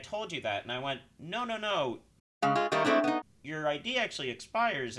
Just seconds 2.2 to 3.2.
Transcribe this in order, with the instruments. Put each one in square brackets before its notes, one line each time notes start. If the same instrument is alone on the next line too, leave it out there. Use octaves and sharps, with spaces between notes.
[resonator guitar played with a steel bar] C#3 G#3 F5
G#3 F4
D#3 G3 A3 A#3 D#4
G#3 A3 C4 D4 E4
B3 D#4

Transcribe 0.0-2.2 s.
told you that. And I went, No, no, no.